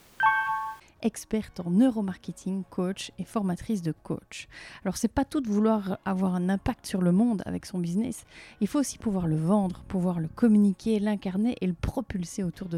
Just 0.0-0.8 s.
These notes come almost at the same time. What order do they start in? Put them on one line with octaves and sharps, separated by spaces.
G6 A5 C#6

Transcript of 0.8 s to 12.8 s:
experte en neuromarketing, coach et formatrice de coach. Alors, c'est pas tout de vouloir avoir un impact sur le monde avec son business. Il faut aussi pouvoir le vendre, pouvoir le communiquer, l'incarner et le propulser autour de